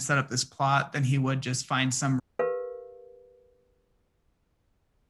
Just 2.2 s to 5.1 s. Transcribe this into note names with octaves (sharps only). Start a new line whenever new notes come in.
G4 A#4 B4 F5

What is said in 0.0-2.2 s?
set up this plot than he would just find some